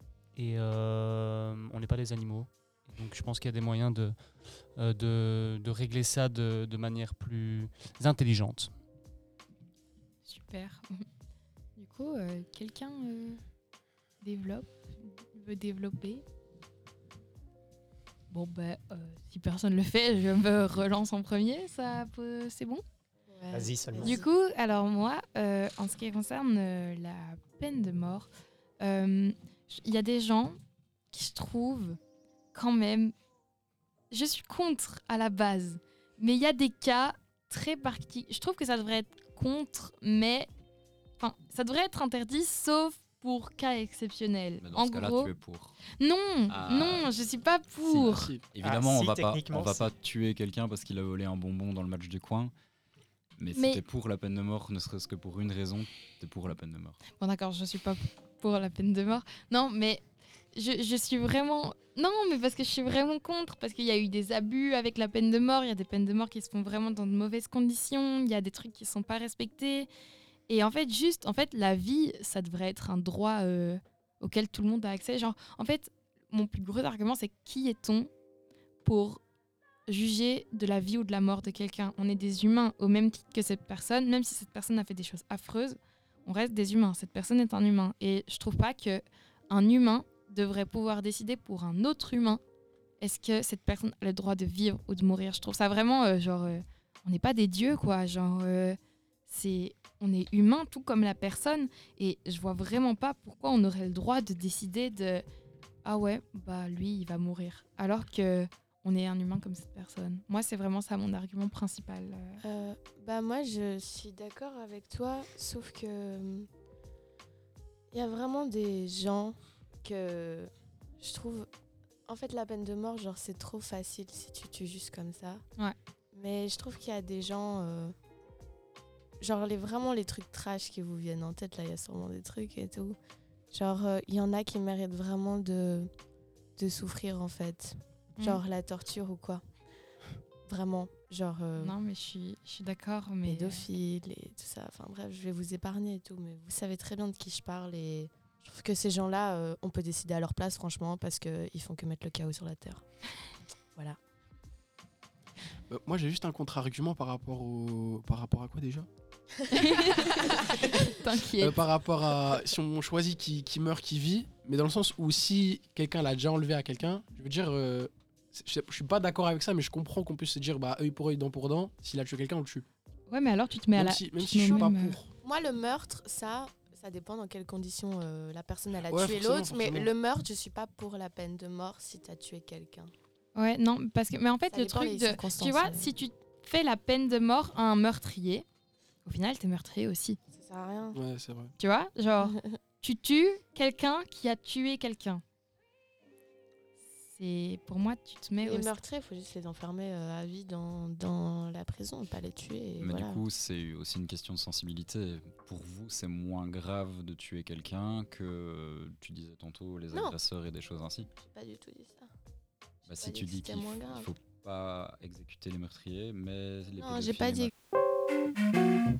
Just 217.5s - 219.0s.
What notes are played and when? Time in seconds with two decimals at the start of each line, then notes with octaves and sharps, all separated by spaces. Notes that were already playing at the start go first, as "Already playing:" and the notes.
217.73 G4 C5 C#5
218.09 D4
218.36 G#3
218.54 F3 A#3 F#4
218.86 C#2 B2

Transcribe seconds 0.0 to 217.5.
Et on n'est pas des animaux. Donc, je pense qu'il y a des moyens de, de, régler ça de, manière plus intelligente. Super. Du coup, quelqu'un. développe, veut développer? Bon, ben, euh, si personne le fait, je me relance en premier, ça c'est bon? Vas-y seulement. Du coup, alors moi, euh, en ce qui concerne euh, la peine de mort, euh, il y a des gens qui je trouve quand même... Je suis contre à la base, mais il y a des cas très particuliers. Je trouve que ça devrait être contre, mais... Enfin, ça devrait être interdit, sauf pour cas exceptionnels. Dans en gros, tu es pour. non, Ah. non, je suis pas pour. Évidemment, Ah, on si, va pas, on va pas tuer quelqu'un parce qu'il a volé un bonbon dans le match du coin. Mais, Mais- si t'es pour la peine de mort, ne serait-ce que pour une raison, t'es pour la peine de mort. Bon, d'accord, je suis pas pour la peine de mort. Non, mais je, je suis vraiment. Non, mais parce que je suis vraiment contre. Parce qu'il y a eu des abus avec la peine de mort. Il y a des peines de mort qui se font vraiment dans de mauvaises conditions. Il y a des trucs qui sont pas respectés. Et en fait, juste, en fait, la vie, ça devrait être un droit euh, auquel tout le monde a accès. Genre, en fait, mon plus gros argument, c'est qui est-on pour juger de la vie ou de la mort de quelqu'un On est des humains au même titre que cette personne, même si cette personne a fait des choses affreuses on reste des humains. Cette personne est un humain. Et je trouve pas que un humain devrait pouvoir décider pour un autre humain est-ce que cette personne a le droit de vivre ou de mourir. Je trouve ça vraiment euh, genre euh, on n'est pas des dieux quoi. Genre euh, c'est on est humain tout comme la personne et je vois vraiment pas pourquoi on aurait le droit de décider de ah ouais bah lui il va mourir alors que on est un humain comme cette personne. Moi c'est vraiment ça mon argument principal. euh. Euh, bah moi je suis d'accord avec toi, sauf que il y a vraiment des gens que je trouve en fait la peine de mort genre c'est trop facile si tu tues juste comme ça. Ouais. Mais je trouve qu'il y a des gens euh, genre les vraiment les trucs trash qui vous viennent en tête là, il y a sûrement des trucs et tout. Genre euh, il y en a qui méritent vraiment de de souffrir en fait. Genre Mm. la torture ou quoi. Vraiment, genre euh, Non mais je suis je suis d'accord mais pédophiles et tout ça. Enfin bref, je vais vous épargner et tout, mais vous savez très bien de qui je parle et je trouve que ces gens-là, euh, on peut décider à leur place, franchement, parce qu'ils font que mettre le chaos sur la terre. Voilà. Euh, moi, j'ai juste un contre-argument par rapport au. Par rapport à quoi déjà? T'inquiète. Euh, Par rapport à. Si on choisit qui, qui meurt, qui vit, mais dans le sens où si quelqu'un l'a déjà enlevé à quelqu'un, je veux dire. euh, je je suis pas d'accord avec ça, mais je comprends qu'on puisse se dire, bah, œil pour œil, dent pour dent, s'il a tué quelqu'un, on le tue. Ouais, mais alors tu te mets à la. si- même tu si je mets suis pas même, euh, pour. Moi, le meurtre, ça, ça dépend dans quelles conditions euh, la personne elle a Ouais, tué l'autre, mais le meurtre, je suis pas pour la peine de mort si t'as tué quelqu'un. Ouais, non, parce que. Mais en fait, Ça le truc de. Tu vois, euh. si tu fais la peine de mort à un meurtrier, au final, t'es meurtrier aussi. Ça sert à rien. Ouais, c'est vrai. Tu vois Genre, tu tues quelqu'un qui a tué quelqu'un. C'est. Pour moi, tu te mets Les au. meurtriers, il faut juste les enfermer euh, à vie dans, dans la prison, pas les tuer. Et Mais voilà. du coup, c'est aussi une question de sensibilité. Pour vous, c'est moins grave de tuer quelqu'un que tu disais tantôt les Non. agresseurs et des choses ainsi. J'ai pas du tout dit ça. Bah, si tu dis qu'il moins f- grave. faut pas exécuter les meurtriers, mais les Non, j'ai pas dit machin.